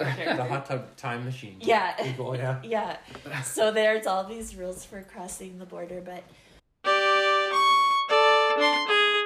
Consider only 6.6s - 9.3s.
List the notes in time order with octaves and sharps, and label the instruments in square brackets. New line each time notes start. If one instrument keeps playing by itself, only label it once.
[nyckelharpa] G4 D5
C#6
A4 D5
D4 C6
G#4